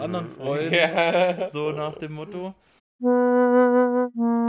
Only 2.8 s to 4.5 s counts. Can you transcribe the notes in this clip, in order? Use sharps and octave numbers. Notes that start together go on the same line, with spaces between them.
B3
A#3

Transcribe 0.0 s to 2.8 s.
anderen freuen, Ja. so nach dem Motto.